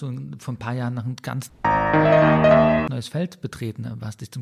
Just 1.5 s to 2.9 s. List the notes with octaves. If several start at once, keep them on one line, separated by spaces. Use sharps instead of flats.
G#1 A#5
D#3
E5
D#5
D#2
D#5
D#2 E5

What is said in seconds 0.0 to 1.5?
du vor ein paar Jahren noch ein ganz